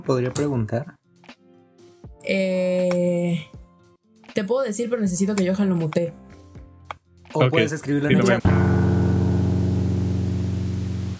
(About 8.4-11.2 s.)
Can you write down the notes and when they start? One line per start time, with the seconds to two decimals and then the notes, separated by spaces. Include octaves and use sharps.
8.45 F#2 A#2 D3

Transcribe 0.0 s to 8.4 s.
Podría preguntar. Eh, te puedo decir, pero necesito que Johan lo mute. O puedes escribirlo en el chat.